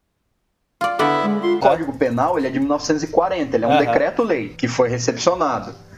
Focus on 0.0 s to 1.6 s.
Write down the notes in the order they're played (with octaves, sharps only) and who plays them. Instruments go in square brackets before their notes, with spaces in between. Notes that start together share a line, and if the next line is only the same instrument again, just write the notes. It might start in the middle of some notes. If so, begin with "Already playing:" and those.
[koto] F4 D5
[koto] D3 D5 F#5 [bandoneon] B3 E4 E5
[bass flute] G#3
[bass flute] F4 [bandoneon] C6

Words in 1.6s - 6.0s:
Código Penal ele é de 1940, ele é um Aham. decreto-lei que foi recepcionado.